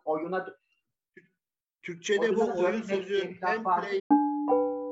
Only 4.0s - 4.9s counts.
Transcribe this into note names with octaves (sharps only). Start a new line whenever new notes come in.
D4
B4 G5 B5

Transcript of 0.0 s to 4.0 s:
Oyuna Türkçe'de oyuna bu oyun sözü hem play...